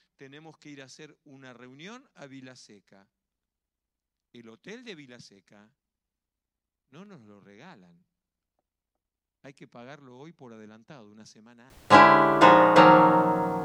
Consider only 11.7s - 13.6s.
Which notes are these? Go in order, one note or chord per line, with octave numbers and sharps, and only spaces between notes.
D3 G#3 C#4 E4 G4
A#2 F3 G#3 D#4 F#4
D#3 F3 F#3 A#3 C#4